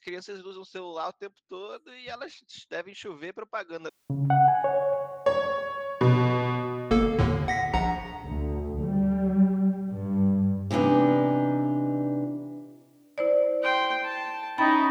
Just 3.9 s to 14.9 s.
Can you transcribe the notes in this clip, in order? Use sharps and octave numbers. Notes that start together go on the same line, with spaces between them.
C#3
F#5
G#5
C#5
C#5
B2
G1 A#3 A4
D#2 A2 D3
F#5 A#6 B6
A#1 F#5 A#5
D2
G3
G2
C3 E3 B3 D4 D#4
E4 C5 D5
G5 C6
A5
C#4 D#4 E4 D#5 G5 B5 A6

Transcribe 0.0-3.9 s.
crianças usam o celular o tempo todo e elas devem chover propaganda